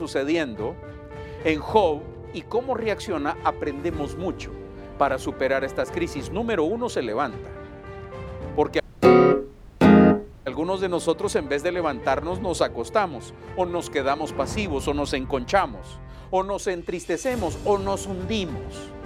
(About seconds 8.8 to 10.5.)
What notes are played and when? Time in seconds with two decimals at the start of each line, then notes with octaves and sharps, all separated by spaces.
9.03 C#3 F3 B3 F#4
9.81 F2 D#3 G#3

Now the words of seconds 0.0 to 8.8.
sucediendo, en Job y cómo reacciona, aprendemos mucho para superar estas crisis. Número uno, se levanta porque